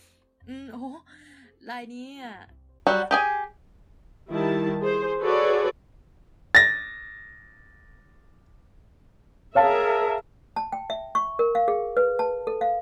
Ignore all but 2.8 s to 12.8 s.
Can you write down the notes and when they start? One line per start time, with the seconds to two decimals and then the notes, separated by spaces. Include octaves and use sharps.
2.87 F#3 G3 F#4
3.11 G4 G#4 G#5
4.29 D#3 G3 E4 A5
4.81 G#4 C5
5.22 F#4 G#4 A4 B4 C#5 D5
6.55 A6 A#6
9.55 G#4 A#4 C#5 E5 F5 A5
10.56 A5
10.72 G5
10.90 E5
11.15 C#6
11.39 A#4
11.55 F5
11.68 G#4
11.97 B4
12.19 A5
12.47 A4
12.61 F5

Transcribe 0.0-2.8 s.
อืมโอ้โหลายนี้อะ